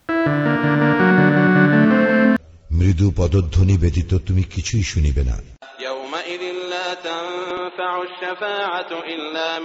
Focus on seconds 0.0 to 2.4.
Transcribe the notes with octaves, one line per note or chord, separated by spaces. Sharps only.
E4
D3
A#3
D3
A#3
F#3
D3
F#3
D3
A3
C4
A3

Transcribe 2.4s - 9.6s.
মৃদু পদধ্বনি ব্যতীত তুমি কিছুই শুনিবে না।